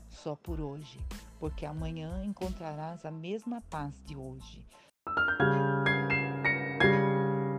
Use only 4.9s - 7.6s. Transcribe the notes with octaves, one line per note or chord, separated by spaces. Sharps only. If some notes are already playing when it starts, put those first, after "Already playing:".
E6
F6
G6
C#3 G3 F6 G#6
G#6 C7
C7 E7
A#6 C#7
C#3 G3 G#6 C7